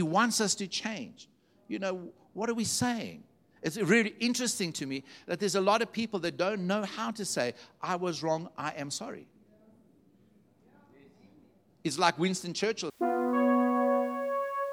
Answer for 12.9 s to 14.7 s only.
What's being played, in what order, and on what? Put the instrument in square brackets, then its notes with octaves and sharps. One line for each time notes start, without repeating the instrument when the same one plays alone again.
[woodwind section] B3 [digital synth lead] F4
[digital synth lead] C#5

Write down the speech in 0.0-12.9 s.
wants us to change. You know, what are we saying? It's really interesting to me that there's a lot of people that don't know how to say, I was wrong, I am sorry. It's like Winston Churchill